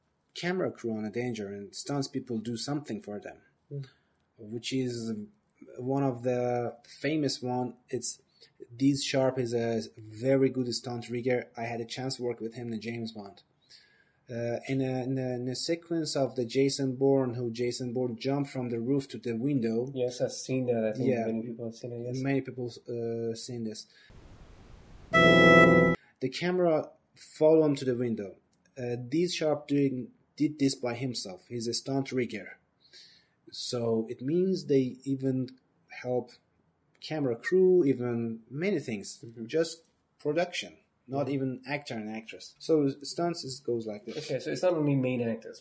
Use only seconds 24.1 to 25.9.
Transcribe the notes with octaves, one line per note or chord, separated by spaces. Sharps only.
B1 F2 E3 E5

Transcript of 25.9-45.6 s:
The camera followed him to the window. Uh, Deez Sharp doing, did this by himself. He's a stunt rigger. So it means they even help camera crew, even many things. Just production, not even actor and actress. So stunts is, goes like this. Okay, so it's not only main actors.